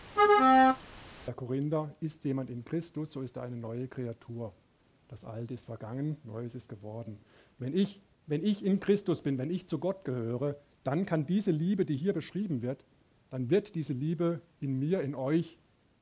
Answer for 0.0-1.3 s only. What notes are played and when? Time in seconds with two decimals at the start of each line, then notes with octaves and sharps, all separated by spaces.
0.18 G#4
0.28 G#4
0.39 C4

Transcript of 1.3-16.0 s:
Korinther, ist jemand in Christus, so ist er eine neue Kreatur. Das Alte ist vergangen, Neues ist geworden. Wenn ich, wenn ich in Christus bin, wenn ich zu Gott gehöre, dann kann diese Liebe, die hier beschrieben wird, dann wird diese Liebe in mir, in euch